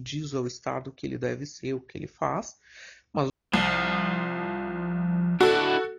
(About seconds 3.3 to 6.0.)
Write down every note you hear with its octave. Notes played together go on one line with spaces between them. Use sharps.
C2 F3
D4 E4 F#4 A4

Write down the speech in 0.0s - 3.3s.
diz ao Estado o que ele deve ser, o que ele faz, mas